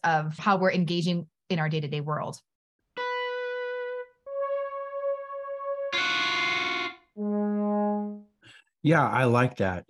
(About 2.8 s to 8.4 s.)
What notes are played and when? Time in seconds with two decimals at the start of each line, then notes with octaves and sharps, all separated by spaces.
2.98 B4
4.26 C#5
5.93 F4 F#4
7.18 G#3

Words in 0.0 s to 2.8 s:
of how we're engaging in our day-to-day world.